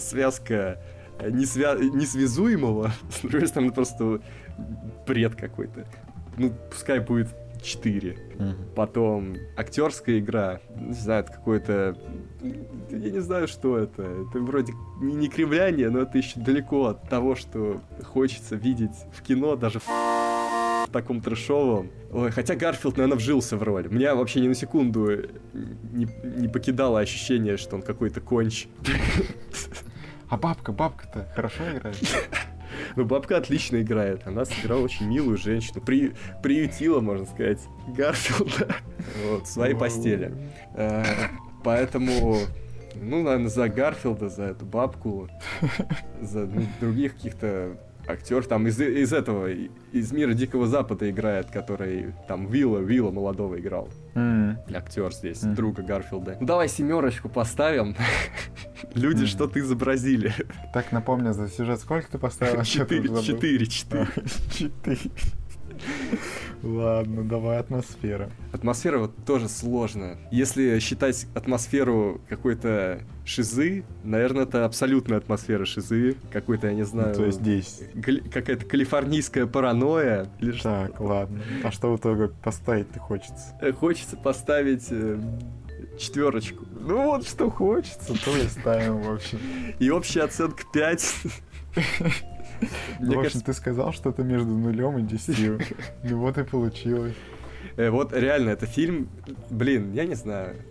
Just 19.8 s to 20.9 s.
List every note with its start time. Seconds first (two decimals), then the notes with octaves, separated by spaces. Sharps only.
19.87 A#3 D4 F4 A#5
20.49 A#3 F4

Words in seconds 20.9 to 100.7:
в таком трешовом. Ой, хотя Гарфилд, наверное, вжился в роль. Меня вообще ни на секунду не, не покидало ощущение, что он какой-то конч. А бабка, бабка-то хорошо играет? Ну, бабка отлично играет. Она сыграла очень милую женщину. При, приютила, можно сказать, Гарфилда вот, в своей постели. Э, поэтому ну, наверное, за Гарфилда, за эту бабку, за ну, других каких-то актер там из, из этого, из мира Дикого Запада играет, который там Вилла, Вилла молодого играл. Mm. Актер здесь, mm. друга Гарфилда. Ну давай семерочку поставим. Люди mm. что-то изобразили. Так, напомню, за сюжет сколько ты поставил? Четыре, четыре, четыре. Четыре. Ладно, давай атмосфера. Атмосфера вот тоже сложно. Если считать атмосферу какой-то шизы, наверное, это абсолютная атмосфера шизы. Какой-то, я не знаю... Ну, то есть здесь... Какая-то калифорнийская паранойя. Или так, что? ладно. А что в итоге поставить-то хочется? Э, хочется поставить э, четверочку. Ну вот что хочется, то и ставим, в общем. И общая оценка 5. Мне в общем, кажется... ты сказал что-то между нулем и десятью. Ну вот и получилось. Э, вот реально, это фильм, блин, я не знаю.